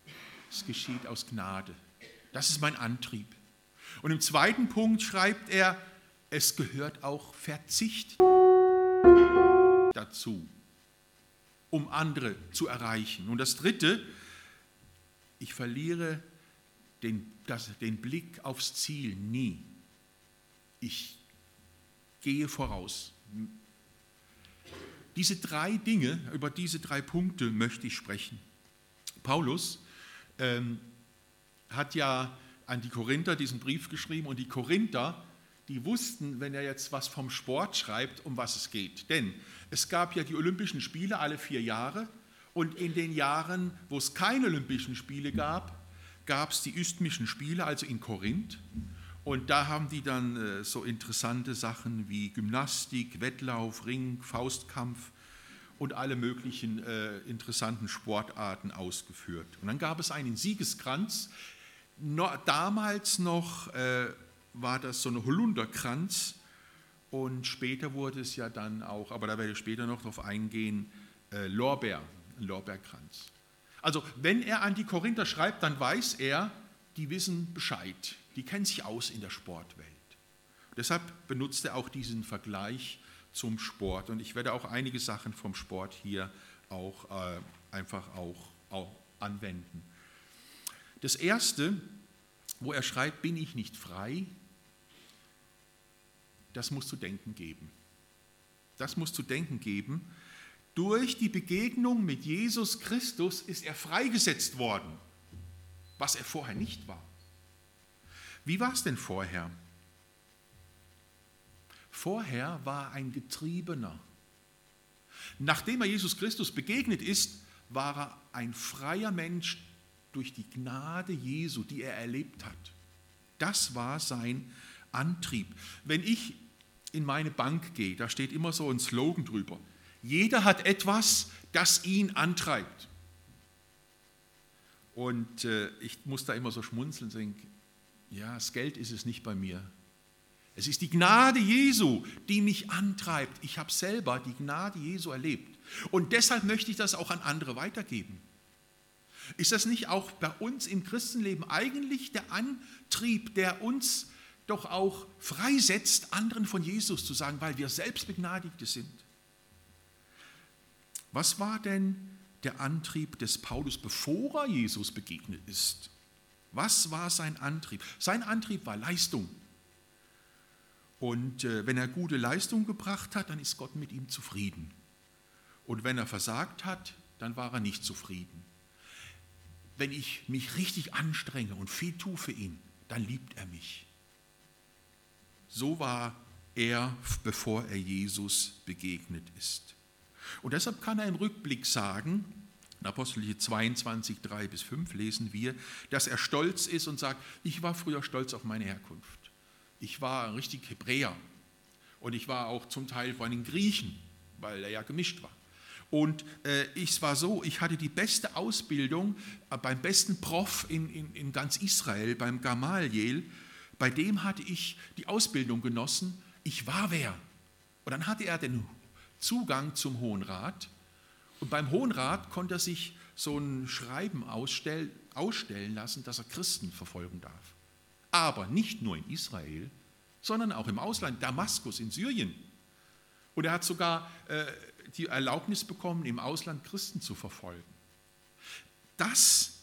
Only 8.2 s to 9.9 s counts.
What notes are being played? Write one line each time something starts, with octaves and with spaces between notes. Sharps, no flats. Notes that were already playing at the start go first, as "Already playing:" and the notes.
Already playing: F#4
F4
F#4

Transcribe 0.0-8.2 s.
es geschieht aus Gnade. Das ist mein Antrieb. Und im zweiten Punkt schreibt er, es gehört auch Verzicht